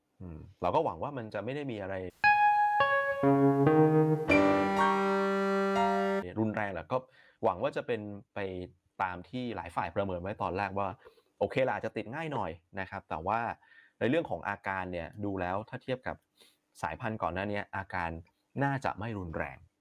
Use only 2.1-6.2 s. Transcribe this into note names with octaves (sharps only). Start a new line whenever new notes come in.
G#5
C#5
C#3
D#3
G1 G3 D4 D7
A#5 C#6 G6
F5 A#5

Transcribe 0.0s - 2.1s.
อืม เราก็หวังว่ามันจะไม่ได้มีอะไร